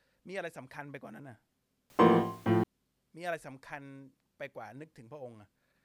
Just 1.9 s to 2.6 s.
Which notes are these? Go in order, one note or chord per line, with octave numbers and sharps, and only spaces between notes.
A1 A2 F3 A#3 C6
A2 F3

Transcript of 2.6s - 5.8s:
มีอะไรสำคัญไปกว่านึกถึงพระองค์อะ